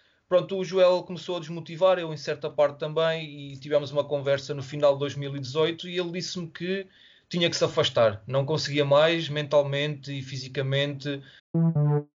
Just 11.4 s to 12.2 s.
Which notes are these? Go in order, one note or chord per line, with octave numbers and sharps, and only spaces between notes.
E3
D3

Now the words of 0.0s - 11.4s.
Pronto, o Joel começou a desmotivar, eu em certa parte também, e tivemos uma conversa no final de 2018 e ele disse-me que tinha que se afastar, não conseguia mais mentalmente e fisicamente,